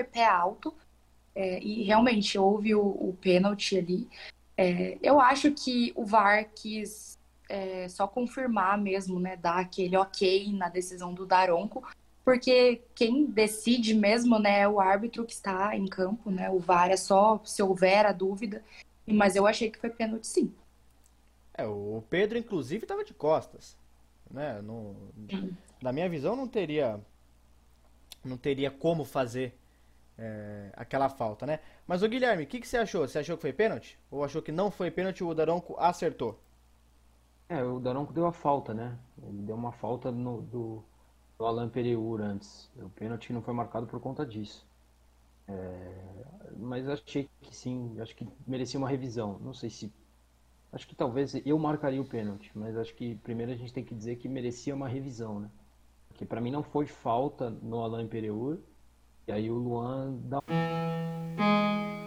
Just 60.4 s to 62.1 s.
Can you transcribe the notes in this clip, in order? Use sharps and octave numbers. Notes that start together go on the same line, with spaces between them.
E3
G#3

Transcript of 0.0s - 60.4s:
pé alto. É, e realmente houve o, o pênalti ali. É, eu acho que o VAR quis é, só confirmar mesmo, né, dar aquele ok na decisão do Daronco, porque quem decide mesmo, né, é o árbitro que está em campo, né, o VAR é só se houver a dúvida, mas eu achei que foi pênalti sim. É, o Pedro inclusive estava de costas, né, na minha visão não teria, não teria como fazer é, aquela falta, né? Mas o Guilherme, o que, que você achou? Você achou que foi pênalti? Ou achou que não foi pênalti o Daronco acertou? É, o Daronco deu a falta, né? Ele deu uma falta no, do, do Alan Pereur antes. O pênalti não foi marcado por conta disso. É, mas achei que sim, acho que merecia uma revisão. Não sei se. Acho que talvez eu marcaria o pênalti, mas acho que primeiro a gente tem que dizer que merecia uma revisão, né? Porque para mim não foi falta no Alain Pereur. E aí o Luan dá